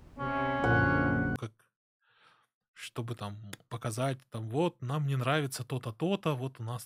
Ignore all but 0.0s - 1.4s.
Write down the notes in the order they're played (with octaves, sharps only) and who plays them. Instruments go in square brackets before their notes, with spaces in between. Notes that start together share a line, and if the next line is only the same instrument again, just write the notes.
[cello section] C3 [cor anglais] C#4
[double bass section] A#1 [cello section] F#2 D3 [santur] F#5